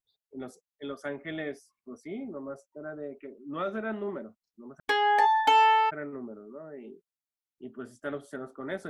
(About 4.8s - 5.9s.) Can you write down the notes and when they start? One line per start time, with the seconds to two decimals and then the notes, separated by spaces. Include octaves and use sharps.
4.89 G#4
5.18 A5
5.47 A4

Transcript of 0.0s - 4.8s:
En Los, en los Ángeles, pues sí, nomás era de que, no eran números, nomás